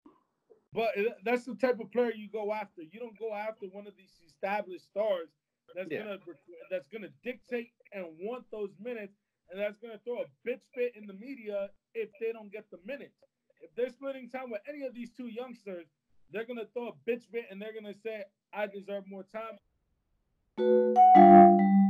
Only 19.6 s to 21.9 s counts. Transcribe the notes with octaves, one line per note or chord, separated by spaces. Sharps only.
A3 F#4 B4
F#5
G3 D4 F4 F5 G5
G3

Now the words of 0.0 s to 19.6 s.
But that's the type of player you go after. You don't go after one of these established stars that's yeah. gonna that's gonna dictate and want those minutes, and that's gonna throw a bitch fit in the media if they don't get the minutes. If they're splitting time with any of these two youngsters, they're gonna throw a bitch fit and they're gonna say, I deserve more time.